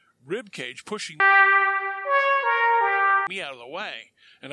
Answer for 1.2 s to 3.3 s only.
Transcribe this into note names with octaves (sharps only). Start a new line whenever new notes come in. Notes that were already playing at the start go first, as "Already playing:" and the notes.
Already playing: G4
C#5
A#4
G4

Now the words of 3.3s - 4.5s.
me out of the way. And